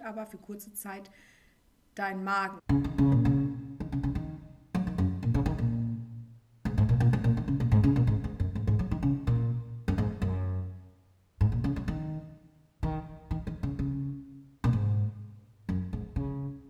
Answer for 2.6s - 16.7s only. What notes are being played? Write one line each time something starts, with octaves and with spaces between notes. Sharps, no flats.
C#3
D#3
C#3
A#2
C#3
D#3
C#3
C#3
D#3
F#3
D#3
F#2
A#2
C#3
D#3
A#2
G#2
G#2
A#2
A#2
G#2
A#2
D#3
C#3
A#2
G#2
C#3
A#2
G#2
G#2
F#2
G#2
G#2
F#3
D#3
C#3
A#2
F#2
G#2
F#2
G#2
A#2
C#3
F#3
D#3
D#3
D#3
D#3
C#3
C#3
A#2
G#2
F#2
G#2
C#3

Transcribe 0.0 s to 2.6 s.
aber für kurze Zeit deinen Magen.